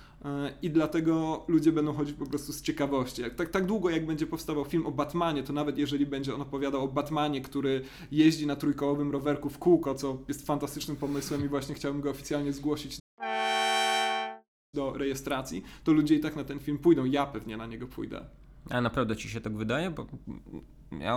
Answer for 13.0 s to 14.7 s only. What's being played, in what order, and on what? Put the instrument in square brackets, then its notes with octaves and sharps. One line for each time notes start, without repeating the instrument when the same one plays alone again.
[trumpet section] A3 F#4 G5